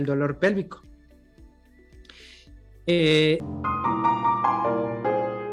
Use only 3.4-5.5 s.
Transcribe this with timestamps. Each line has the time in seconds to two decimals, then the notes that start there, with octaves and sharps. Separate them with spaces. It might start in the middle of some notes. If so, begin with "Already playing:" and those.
Already playing: F1 D#2 D3
3.64 C6 D#6
3.84 C2 A#2 A#5 D6
4.04 A#5 D6
4.24 A#5 D6
4.44 G#5 C6
4.64 C2 A#2 A#4 D5
5.04 G#4 C5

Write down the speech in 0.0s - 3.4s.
el dolor pélvico. Eh,